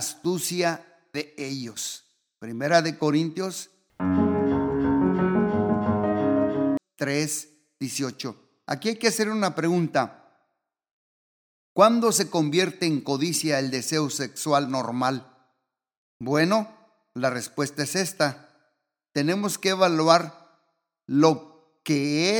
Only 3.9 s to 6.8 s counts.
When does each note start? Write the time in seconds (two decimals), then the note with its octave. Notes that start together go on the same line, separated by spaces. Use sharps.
4.00 F#2
4.18 G#3
4.34 C#3
4.52 C#2
4.68 C#3
4.84 C#2
5.01 F#3
5.19 F#3
5.35 G#3
5.53 G#2
5.69 G#3
5.86 G#2
6.03 D#4
6.20 C#3
6.36 D#4
6.54 C#3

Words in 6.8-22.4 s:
3, 18. Aquí hay que hacer una pregunta. ¿Cuándo se convierte en codicia el deseo sexual normal? Bueno, la respuesta es esta. Tenemos que evaluar lo que